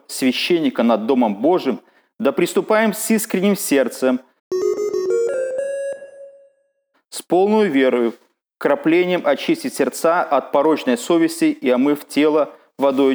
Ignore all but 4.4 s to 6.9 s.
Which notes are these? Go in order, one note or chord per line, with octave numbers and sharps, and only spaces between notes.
F#4
G#4
G#4
F#4
A#4
C#5
C5
C#5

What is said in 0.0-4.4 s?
священника над Домом Божьим, да приступаем с искренним сердцем–